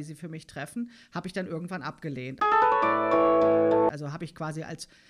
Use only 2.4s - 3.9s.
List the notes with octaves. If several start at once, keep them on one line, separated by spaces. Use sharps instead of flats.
G#4
A4
B4
C#5
A2 D5
E3 C#5
A2
A3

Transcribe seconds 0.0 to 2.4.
sie für mich treffen, habe ich dann irgendwann abgelehnt.